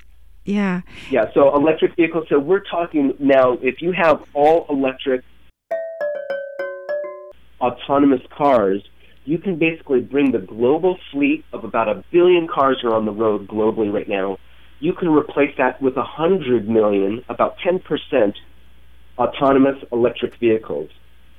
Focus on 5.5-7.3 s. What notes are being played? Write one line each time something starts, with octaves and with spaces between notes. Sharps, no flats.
C#5 E5
D5
C#5
C#5
F#4 C#5
D5
F#4